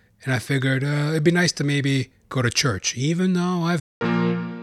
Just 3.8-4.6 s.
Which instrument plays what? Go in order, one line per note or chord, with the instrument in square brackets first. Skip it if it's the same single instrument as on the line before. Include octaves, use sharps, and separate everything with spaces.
[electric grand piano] A#2 F3 A#3 A#4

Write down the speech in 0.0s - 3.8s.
And I figured uh, it'd be nice to maybe go to church, even though I've